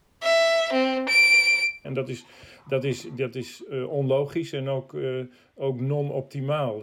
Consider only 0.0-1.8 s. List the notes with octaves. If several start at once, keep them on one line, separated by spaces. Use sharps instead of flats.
E5
C4
D7